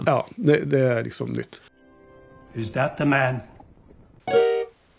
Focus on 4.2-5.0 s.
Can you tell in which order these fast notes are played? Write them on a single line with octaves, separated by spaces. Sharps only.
F#5 C#5 A#4 G4 D#5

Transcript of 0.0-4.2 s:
Ja, det, det är liksom nytt. Is that the man?